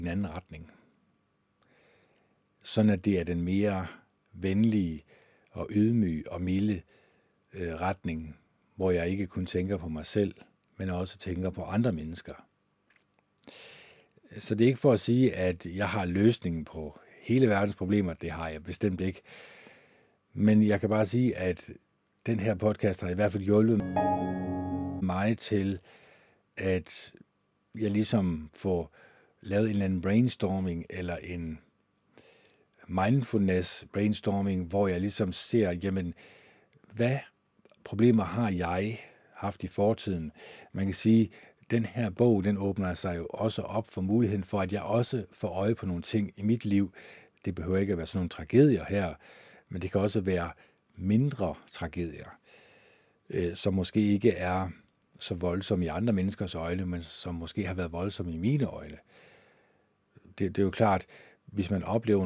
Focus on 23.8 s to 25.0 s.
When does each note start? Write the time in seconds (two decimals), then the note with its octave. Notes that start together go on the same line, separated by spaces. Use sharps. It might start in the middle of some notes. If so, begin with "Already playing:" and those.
Already playing: F#2 C#3 F#3 C#5
23.96 C#4 D#5 G#5
24.21 F#3
24.46 F#2
24.70 C#3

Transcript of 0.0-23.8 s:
en anden retning. Sådan at det er den mere venlige og ydmyge og milde øh, retning, hvor jeg ikke kun tænker på mig selv, men også tænker på andre mennesker. Så det er ikke for at sige, at jeg har løsningen på hele verdens problemer. Det har jeg bestemt ikke. Men jeg kan bare sige, at den her podcast har i hvert fald hjulpet